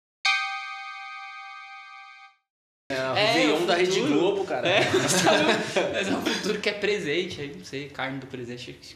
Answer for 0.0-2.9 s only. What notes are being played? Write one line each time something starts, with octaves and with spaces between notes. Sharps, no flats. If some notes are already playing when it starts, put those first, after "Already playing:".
G5 D6 D#6 C7 C#7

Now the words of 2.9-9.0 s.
É, o É, Réveillon o da Rede. Globo, cara. É, mas é um futuro que é presente, aí não sei, carne do presente acho que